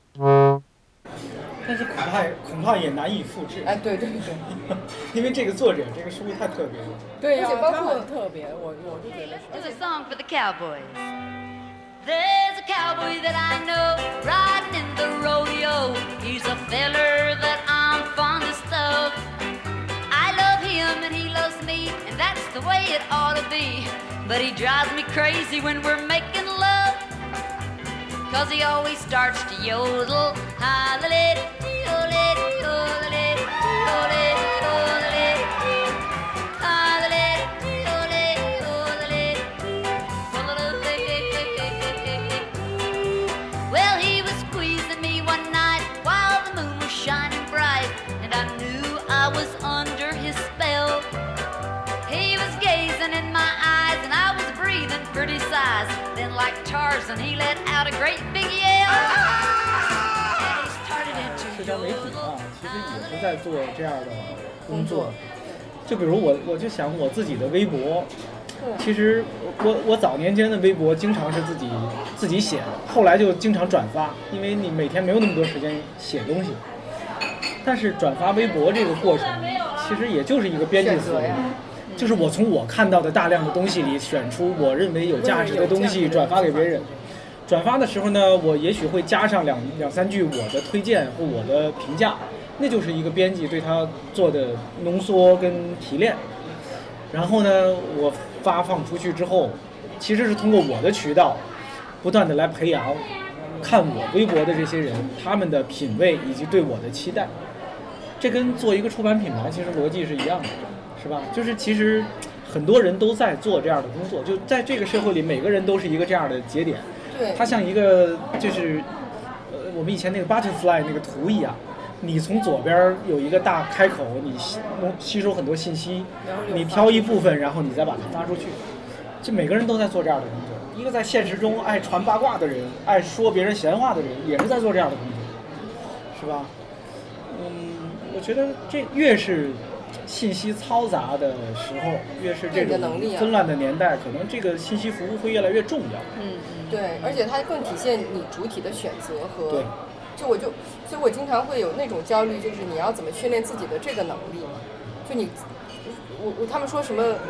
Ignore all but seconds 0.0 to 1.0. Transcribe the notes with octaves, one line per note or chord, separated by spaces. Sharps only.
C#3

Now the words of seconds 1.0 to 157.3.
但是恐怕恐怕也难以复制。哎，对对对，因为这个作者这个书太特别了。对呀、他而且包括很特别，我我就觉得是。Here's a song for the cowboys. There's a cowboy that I know riding in the rodeo. He's a feller that I'm fondest and that's the way it ought to be. But he drives me crazy when we're making love. Cause he always starts to yodel. Well, 在做这样的工作。就比如我，我就想我自己的微博，其实我我早年间的微博经常是自己自己写的，后来就经常转发，因为你每天没有那么多时间写东西。但是转发微博这个过程，其实也就是一个编辑思维就是我从我看到的大量的东西里选出我认为有价值的东西转发给别人。转发的时候呢，我也许会加上两两三句我的推荐或我的评价，那就是一个编辑对他做的浓缩跟提炼。然后呢，我发放出去之后，其实是通过我的渠道，不断的来培养看我微博的这些人他们的品味以及对我的期待。这跟做一个出版品牌其实逻辑是一样的，是吧？就是其实很多人都在做这样的工作，就在这个社会里，每个人都是一个这样的节点。对，它像一个就是 呃我们以前那个 butterfly 那个图一样，你从左边有一个大开口，你吸能吸收很多信息你挑一部分，然后你再把它发出去。就每个人都在做这样的工作。一个在现实中爱传八卦的人，爱说别人闲话的人，也是在做这样的工作，是吧？嗯，我觉得这越是信息嘈杂的时候，越是这种纷乱的年代，可能这个信息服务会越来越重要。嗯对，而且它更体现你主体的选择和对，就我就，所以我经常会有那种焦虑，就是你要怎么训练自己的这个能力，就你，我我他们说什么